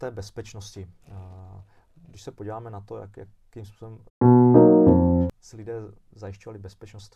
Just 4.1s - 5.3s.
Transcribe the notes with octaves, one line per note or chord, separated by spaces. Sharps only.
B2
F#3 A#3 D#4
F2